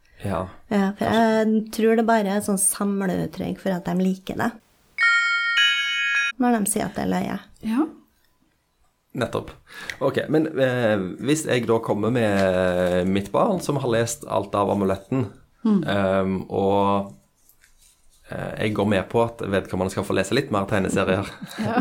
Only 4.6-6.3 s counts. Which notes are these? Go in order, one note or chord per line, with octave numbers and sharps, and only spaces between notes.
F6 A#6 C#7
G#6 D#7 F#7
G#6 D#7